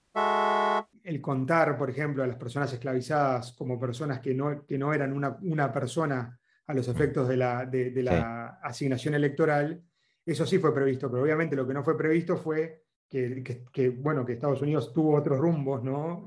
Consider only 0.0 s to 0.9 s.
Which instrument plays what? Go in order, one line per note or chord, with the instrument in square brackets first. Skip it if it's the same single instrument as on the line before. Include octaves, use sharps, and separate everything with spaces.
[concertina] G#3 F#4 A4 E5